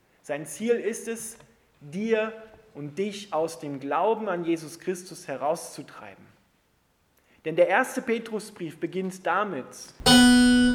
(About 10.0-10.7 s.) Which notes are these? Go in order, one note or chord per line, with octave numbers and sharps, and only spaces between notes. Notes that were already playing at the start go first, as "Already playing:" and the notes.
B3